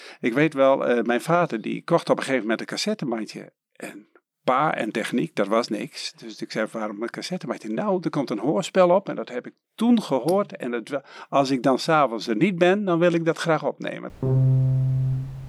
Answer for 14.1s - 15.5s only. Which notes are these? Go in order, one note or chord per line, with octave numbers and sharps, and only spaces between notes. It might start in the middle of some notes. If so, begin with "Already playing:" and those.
C3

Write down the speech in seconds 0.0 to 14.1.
Ik weet wel, eh, mijn vader die kocht op een gegeven moment een cassettebandje. En pa en techniek, dat was niks. Dus ik zei, waarom een cassettebandje? Nou, er komt een hoorspel op en dat heb ik toen gehoord. En als ik dan s'avonds er niet ben, dan wil ik dat graag opnemen.